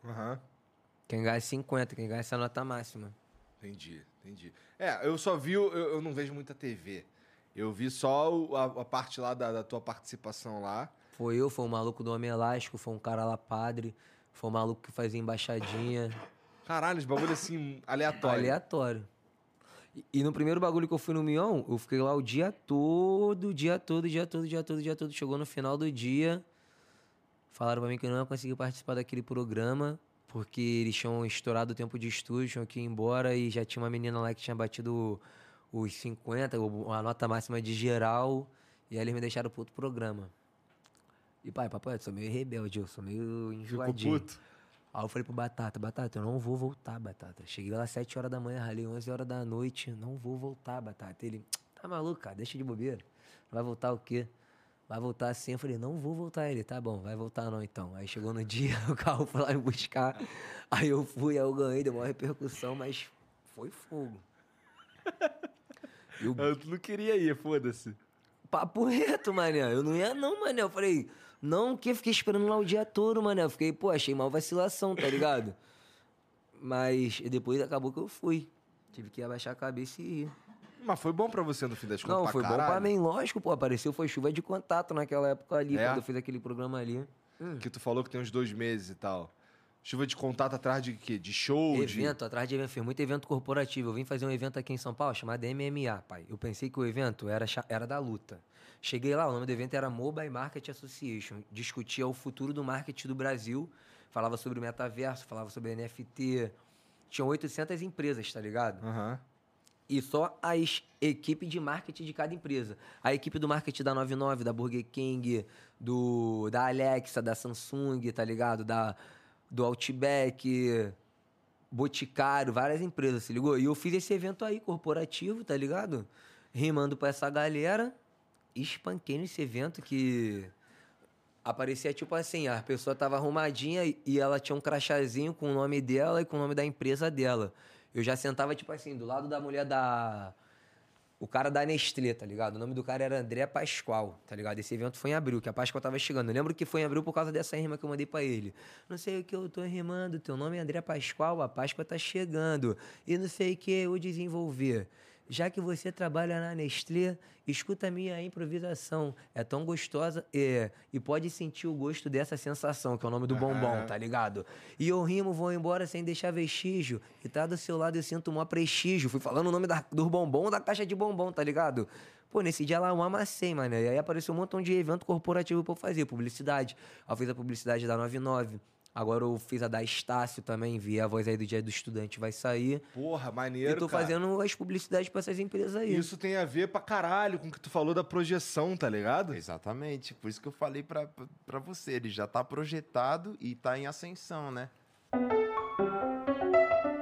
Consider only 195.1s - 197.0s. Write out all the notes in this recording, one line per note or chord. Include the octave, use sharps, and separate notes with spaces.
B3
A4
C#6
G3
C4
C#4
F#4
E5
E5
D4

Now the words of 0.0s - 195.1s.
Aham. Quem ganhasse 50, quem ganhasse a nota máxima. Entendi, entendi. É, eu só vi, o- eu, eu não vejo muita TV. Eu vi só o- a, a parte lá da, da tua participação lá. Foi eu, foi um maluco do Homem Elástico, foi um cara lá padre, foi um maluco que fazia embaixadinha. Caralho, os bagulho assim, aleatório. Aleatório. E, e no primeiro bagulho que eu fui no Mion, eu fiquei lá o dia todo, o dia todo, o dia todo, o dia todo, o dia todo. Chegou no final do dia, falaram pra mim que eu não ia conseguir participar daquele programa, porque eles tinham estourado o tempo de estúdio, tinham que ir embora e já tinha uma menina lá que tinha batido os 50, o- a nota máxima de geral, e aí eles me deixaram pro outro programa. E pai, papai, eu sou meio rebelde, eu sou meio enjoadinho. puto. Aí eu falei pro Batata, Batata, eu não vou voltar, Batata. Cheguei lá às 7 horas da manhã, ralei 11 horas da noite, não vou voltar, Batata. Ele, tá maluco, cara, deixa de bobeira. Vai voltar o quê? Vai voltar assim? Eu falei, não vou voltar. Ele, tá bom, vai voltar não então. Aí chegou no dia, o carro foi lá me buscar. Aí eu fui, aí eu ganhei, deu uma repercussão, mas foi fogo. E o Eu não queria ir, foda-se. Papo reto, mané. Eu não ia não, mané. Eu falei, não, que fiquei esperando lá o dia todo, mané. Eu fiquei, pô, achei mal vacilação, tá ligado? Mas depois acabou que eu fui. Tive que abaixar a cabeça e ir. Mas foi bom pra você no fim das contas. Não, foi bom caralho. pra mim, lógico, pô. Apareceu, foi chuva de contato naquela época ali, É? quando eu fiz aquele programa ali. Que tu falou que tem uns dois meses e tal. Chuva de contato atrás de quê? De show? de... Evento, atrás de evento, fiz muito evento corporativo. Eu vim fazer um evento aqui em São Paulo chamado MMA, pai. Eu pensei que o evento era, era da luta. Cheguei lá, o nome do evento era Mobile Market Association. Discutia o futuro do marketing do Brasil. Falava sobre o metaverso, falava sobre NFT. Tinham 800 empresas, tá ligado? Aham. E só as equipe de marketing de cada empresa. A equipe do marketing da 99, da Burger King, do da Alexa, da Samsung, tá ligado? Da, do Outback, Boticário, várias empresas, se ligou? E eu fiz esse evento aí, corporativo, tá ligado? Rimando pra essa galera. Espanquei nesse evento que aparecia tipo assim, a pessoa tava arrumadinha e ela tinha um crachazinho com o nome dela e com o nome da empresa dela. Eu já sentava tipo assim, do lado da mulher da o cara da Nestlé, tá ligado? O nome do cara era André Pascoal, tá ligado? Esse evento foi em abril, que a Páscoa tava chegando. Eu lembro que foi em abril por causa dessa rima que eu mandei pra ele. Não sei o que eu tô rimando, teu nome é André Pascoal, a Páscoa tá chegando. E não sei o que eu desenvolver. Já que você trabalha na Nestlé, escuta a minha improvisação. É tão gostosa é, e pode sentir o gosto dessa sensação, que é o nome do bombom, tá ligado? E eu rimo, vou embora sem deixar vestígio. E tá do seu lado eu sinto um prestígio. Fui falando o nome da, do bombom da caixa de bombom, tá ligado? Pô, nesse dia lá eu amassei, mano. E aí apareceu um montão de evento corporativo pra eu fazer, publicidade. Eu fiz a publicidade da 99. Agora eu fiz a da Estácio também, vi a voz aí do Dia do Estudante vai sair. Porra, maneiro, e tô cara. fazendo as publicidades pra essas empresas aí. Isso tem a ver pra caralho com o que tu falou da projeção, tá ligado? Exatamente. Por isso que eu falei pra, pra- pra você. Ele já tá projetado e tá em ascensão, né?